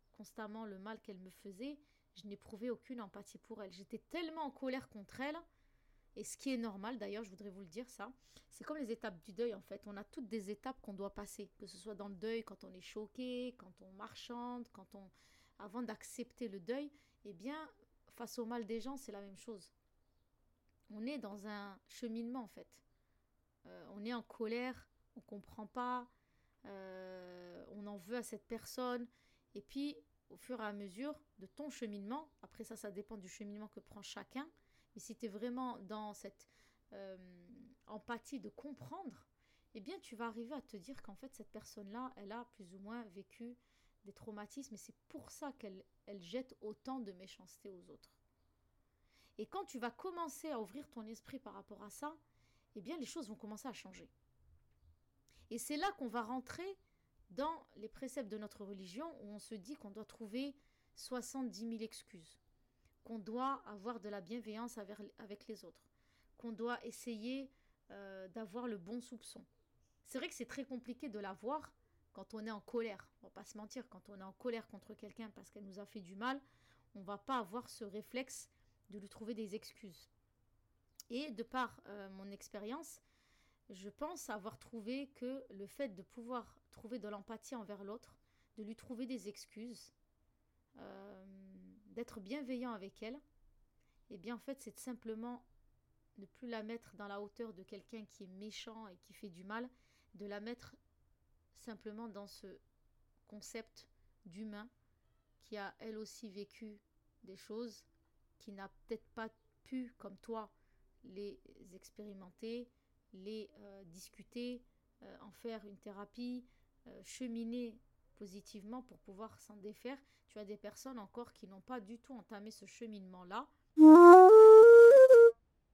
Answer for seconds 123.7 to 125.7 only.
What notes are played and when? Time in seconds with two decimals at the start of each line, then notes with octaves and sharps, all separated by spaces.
123.78 D#4
123.95 F4
124.13 F#4
124.29 A4
124.63 A#4
124.91 C#5
124.97 C5
125.09 C5
125.14 A#4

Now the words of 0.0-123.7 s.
constamment le mal qu'elle me faisait, je n'éprouvais aucune empathie pour elle. J'étais tellement en colère contre elle. Et ce qui est normal, d'ailleurs, je voudrais vous le dire ça, c'est comme les étapes du deuil en fait. On a toutes des étapes qu'on doit passer, que ce soit dans le deuil, quand on est choqué, quand on marchande, quand on, avant d'accepter le deuil, eh bien, face au mal des gens, c'est la même chose. On est dans un cheminement en fait. Euh, on est en colère, on comprend pas, euh, on en veut à cette personne, et puis au fur et à mesure de ton cheminement, après ça, ça dépend du cheminement que prend chacun, mais si tu es vraiment dans cette euh, empathie de comprendre, eh bien tu vas arriver à te dire qu'en fait cette personne-là, elle a plus ou moins vécu des traumatismes et c'est pour ça qu'elle elle jette autant de méchanceté aux autres. Et quand tu vas commencer à ouvrir ton esprit par rapport à ça, eh bien les choses vont commencer à changer. Et c'est là qu'on va rentrer dans les préceptes de notre religion où on se dit qu'on doit trouver 70 000 excuses, qu'on doit avoir de la bienveillance avec les autres, qu'on doit essayer euh, d'avoir le bon soupçon. C'est vrai que c'est très compliqué de l'avoir quand on est en colère. On va pas se mentir, quand on est en colère contre quelqu'un parce qu'elle nous a fait du mal, on va pas avoir ce réflexe de lui trouver des excuses. Et de par euh, mon expérience, je pense avoir trouvé que le fait de pouvoir trouver de l'empathie envers l'autre, de lui trouver des excuses, euh, d'être bienveillant avec elle, eh bien en fait c'est simplement ne plus la mettre dans la hauteur de quelqu'un qui est méchant et qui fait du mal, de la mettre simplement dans ce concept d'humain qui a elle aussi vécu des choses, qui n'a peut-être pas pu, comme toi, les expérimenter, les euh, discuter, euh, en faire une thérapie, euh, cheminer positivement pour pouvoir s'en défaire. Tu as des personnes encore qui n'ont pas du tout entamé ce cheminement-là.